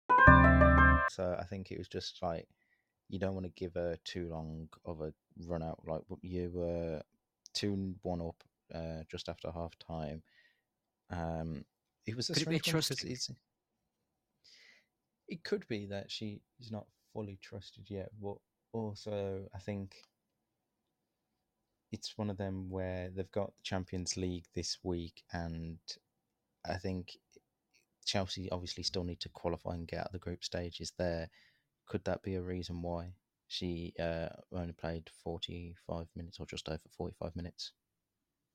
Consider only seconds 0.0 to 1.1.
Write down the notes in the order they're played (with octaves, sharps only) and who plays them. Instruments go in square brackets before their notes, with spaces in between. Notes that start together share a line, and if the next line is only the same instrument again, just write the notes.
[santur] B4
C5
[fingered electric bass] D2 C3 F3 C4 [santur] D5
[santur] E5
D5
C5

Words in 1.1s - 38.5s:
So I think it was just like you don't want to give her too long of a run out. Like you were two one up uh, just after half time. Um, it was a could it because it's. It could be that she is not fully trusted yet, but also I think it's one of them where they've got the Champions League this week, and I think Chelsea obviously still need to qualify and get out of the group stages there. Could that be a reason why she uh, only played 45 minutes or just over 45 minutes?